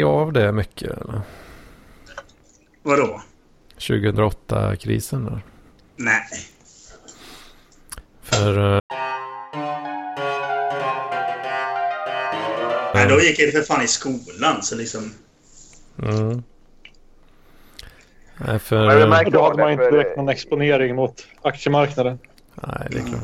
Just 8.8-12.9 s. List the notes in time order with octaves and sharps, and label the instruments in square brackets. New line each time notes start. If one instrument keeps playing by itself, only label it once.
[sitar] C3 [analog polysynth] G#5 A#5
[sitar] D3
[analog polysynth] F#5 G#5
[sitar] C#3
[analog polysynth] F#5
F5 G5
[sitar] C#3
C3
[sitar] B2 [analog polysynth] F5 G5
[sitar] B2
C3
[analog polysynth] F5 G5
D#5 F5
[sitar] C3 [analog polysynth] D#5 F5
[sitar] G#2
[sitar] A2 [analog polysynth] C#5
[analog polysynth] D5
[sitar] A#2 [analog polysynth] D#5
[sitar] B2 [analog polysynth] D5 E5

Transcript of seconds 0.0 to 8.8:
av det mycket? Eller? Vadå? 2008-krisen där. Nej. För...